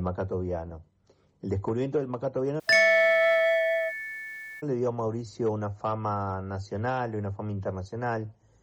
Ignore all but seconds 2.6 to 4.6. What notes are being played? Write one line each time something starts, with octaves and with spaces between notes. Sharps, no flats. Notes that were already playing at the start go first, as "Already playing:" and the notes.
E5 A6 C#7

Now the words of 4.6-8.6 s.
le dio a Mauricio una fama nacional y una fama internacional,